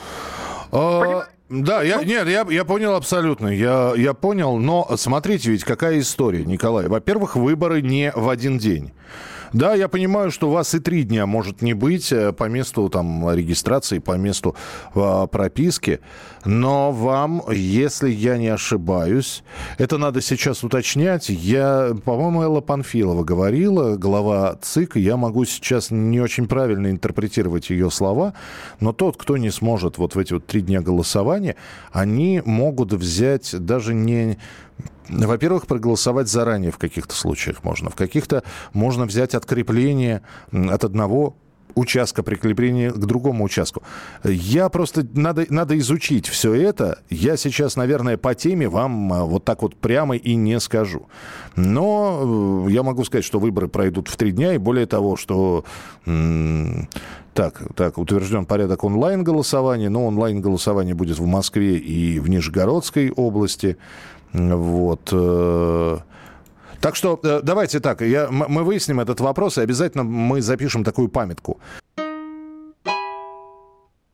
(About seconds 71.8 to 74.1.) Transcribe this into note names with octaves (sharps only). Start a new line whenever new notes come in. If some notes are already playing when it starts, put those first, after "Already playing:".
D#4
G4 E5 G#5 B5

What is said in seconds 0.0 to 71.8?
А, да, я, ну, нет, я, я понял абсолютно, я, я понял, но смотрите ведь какая история, Николай. Во-первых, выборы не в один день. Да, я понимаю, что у вас и три дня может не быть э, по месту там, регистрации, по месту э, прописки, но вам, если я не ошибаюсь, это надо сейчас уточнять. Я, по-моему, Элла Панфилова говорила, глава ЦИК, я могу сейчас не очень правильно интерпретировать ее слова, но тот, кто не сможет вот в эти вот три дня голосования, они могут взять даже не во-первых, проголосовать заранее в каких-то случаях можно. В каких-то можно взять открепление от одного участка прикрепления к другому участку. Я просто... Надо, надо изучить все это. Я сейчас, наверное, по теме вам а, вот так вот прямо и не скажу. Но э, я могу сказать, что выборы пройдут в три дня, и более того, что... Так, так, утвержден порядок онлайн-голосования, но онлайн-голосование будет в Москве и в Нижегородской области. Вот. Так что э, давайте так, я, мы выясним этот вопрос, и обязательно мы запишем такую памятку.